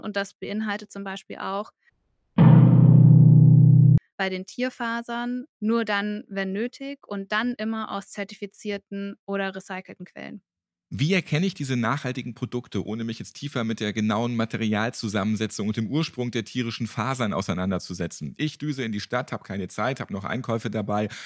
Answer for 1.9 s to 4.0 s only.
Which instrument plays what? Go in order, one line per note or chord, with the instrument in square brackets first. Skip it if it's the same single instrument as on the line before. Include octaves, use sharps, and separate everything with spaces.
[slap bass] B2 D#3 F3 A3